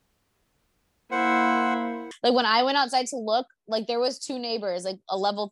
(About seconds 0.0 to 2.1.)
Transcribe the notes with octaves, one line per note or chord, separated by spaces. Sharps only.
A#3 E4 C5 F#5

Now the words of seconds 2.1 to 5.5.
Like when i went outside to look like there was two neighbors like a level